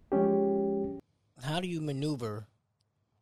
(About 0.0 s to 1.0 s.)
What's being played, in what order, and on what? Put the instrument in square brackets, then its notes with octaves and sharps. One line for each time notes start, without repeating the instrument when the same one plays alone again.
[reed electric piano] F3 G#3 C#4 G4